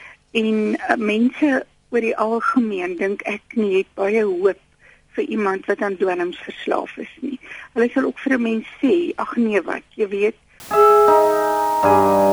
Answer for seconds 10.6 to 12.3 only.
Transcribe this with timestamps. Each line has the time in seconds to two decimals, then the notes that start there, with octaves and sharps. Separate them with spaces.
10.71 G#4 E5
11.08 D#4
11.83 G2 G3 G#5